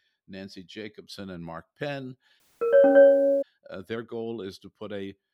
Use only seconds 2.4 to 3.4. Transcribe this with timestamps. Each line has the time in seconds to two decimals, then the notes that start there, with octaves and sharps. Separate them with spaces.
2.61 A#4
2.73 C#5
2.84 C#4
2.95 C#5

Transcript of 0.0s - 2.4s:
Nancy Jacobson and Mark Penn.